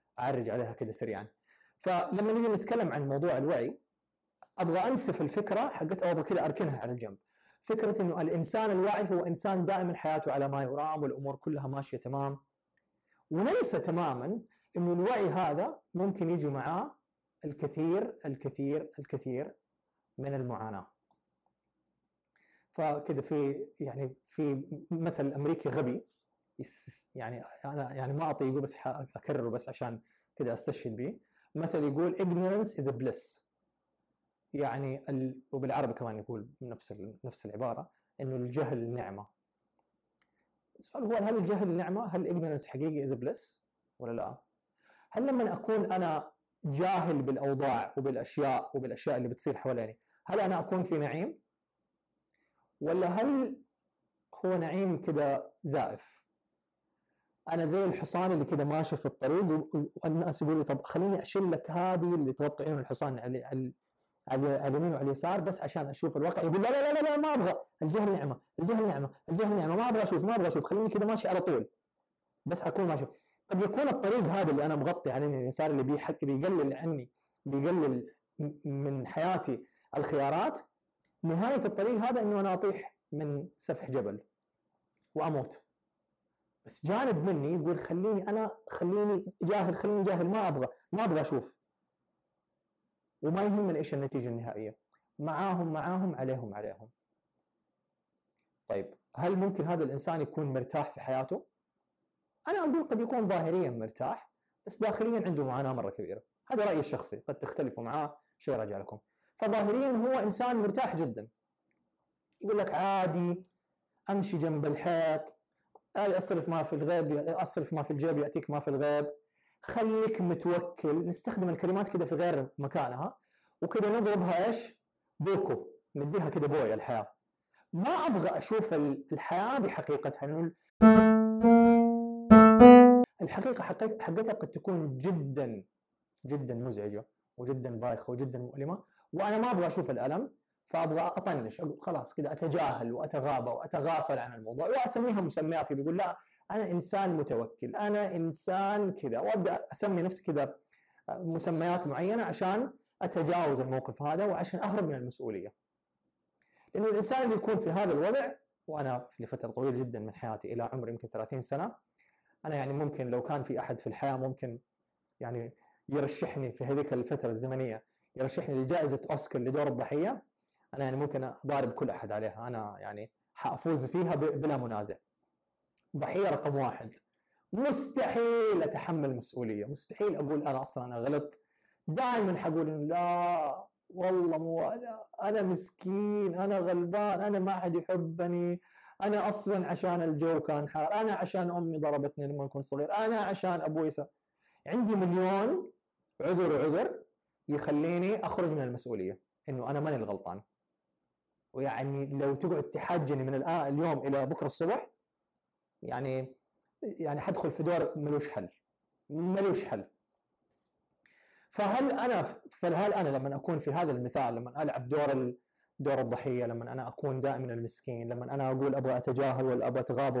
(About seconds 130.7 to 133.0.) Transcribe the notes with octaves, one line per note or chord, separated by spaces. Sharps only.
A3
A#3
A3
B3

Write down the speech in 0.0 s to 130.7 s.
أعرج عليها كذا سريعا. فلما نيجي نتكلم عن موضوع الوعي أبغى أنسف الفكرة حقت أو أبغى كذا أركنها على الجنب. فكرة إنه الإنسان الواعي هو إنسان دائما حياته على ما يرام والأمور كلها ماشية تمام. وننسى تماما إنه الوعي هذا ممكن يجي معاه الكثير الكثير الكثير من المعاناة. فكذا في يعني في مثل أمريكي غبي يعني أنا يعني ما اعطيه بس أكرره بس عشان كذا أستشهد به مثل يقول ignorance is a bliss يعني ال... وبالعربي كمان يقول نفس ال... نفس العبارة إنه الجهل نعمة السؤال هو هل الجهل نعمة؟ هل ignorance حقيقي is bliss ولا لا؟ هل لما أكون أنا جاهل بالأوضاع وبالأشياء وبالأشياء اللي بتصير حواليني، هل أنا أكون في نعيم؟ ولا هل هو نعيم كذا زائف؟ أنا زي الحصان اللي كذا ماشي في الطريق والناس يقولوا طب خليني أشيل لك هذه اللي تغطي عيون الحصان على على اليمين وعلى اليسار بس عشان أشوف الواقع. يقول لا لا لا لا ما أبغى. الجهل نعمة الجهل نعمة الجهل نعمة. ما أبغى أشوف ما أبغى أشوف. خليني كذا ماشي على طول. بس أكون ماشي. قد يكون الطريق هذا اللي أنا مغطي عليه اليسار اللي بيقلل عني بيقلل من حياتي الخيارات نهاية الطريق هذا إنه أنا أطيح من سفح جبل وأموت. بس جانب مني يقول خليني أنا خليني جاهل خليني جاهل ما أبغى ما أبغى أشوف. وما يهمني إيش النتيجة النهائية. معاهم معاهم عليهم عليهم. طيب هل ممكن هذا الإنسان يكون مرتاح في حياته؟ أنا أقول قد يكون ظاهريا مرتاح بس داخليا عنده معاناة مرة كبيرة. هذا رأيي الشخصي قد تختلفوا معاه. شيء راجع لكم. فظاهريا هو إنسان مرتاح جدا. يقول لك عادي أمشي جنب الحيط. أصرف ما في الغيب أصرف ما في الجيب يأتيك ما في الغيب. خليك متوكل. نستخدم الكلمات كده في غير مكانها. وكده نضربها إيش؟ بوكو. نديها كده بويا الحياة. ما أبغى أشوف الحياة بحقيقتها لأنه